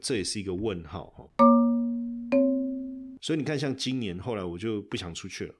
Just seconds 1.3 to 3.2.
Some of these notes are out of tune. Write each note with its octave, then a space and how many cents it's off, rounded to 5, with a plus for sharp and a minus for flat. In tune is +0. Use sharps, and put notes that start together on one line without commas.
A#3 +30 C#5 +0 D6 +15
C4 +0 C#5 +0